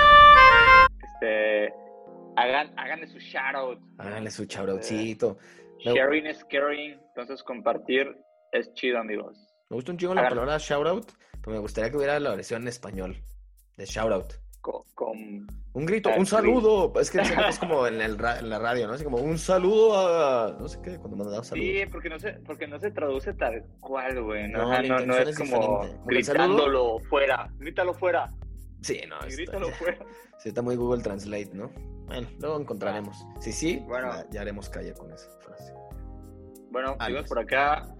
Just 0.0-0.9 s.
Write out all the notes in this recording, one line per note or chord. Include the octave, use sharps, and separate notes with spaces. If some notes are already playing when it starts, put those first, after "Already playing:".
Already playing: D5
C5
A#4
C5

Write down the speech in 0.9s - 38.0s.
este, hagan, háganle su shoutout. Háganle su shoutoutcito. sharing is caring, entonces compartir es chido, amigos. Me gusta un chingo la palabra shoutout, pero me gustaría que hubiera la versión en español de shoutout con, un grito, un saludo. Es que es como en, el en, la radio, ¿no? Así como un saludo a. No sé qué, cuando mandamos saludos. Sí, porque no se, porque no se traduce tal cual, güey. No, no, es, como gritándolo fuera. Grítalo fuera. Sí, no. Grítalo fuera. Sí, está muy Google Translate, ¿no? Bueno, luego encontraremos. Sí, sí, bueno, ya, haremos calle con esa frase. Bueno, amigos por acá.